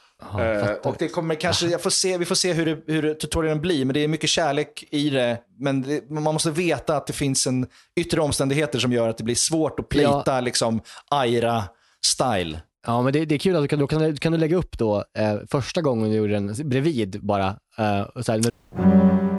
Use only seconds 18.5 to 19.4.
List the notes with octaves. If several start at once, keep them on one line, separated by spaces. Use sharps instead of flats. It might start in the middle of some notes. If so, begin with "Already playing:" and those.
F#2 F#3 G3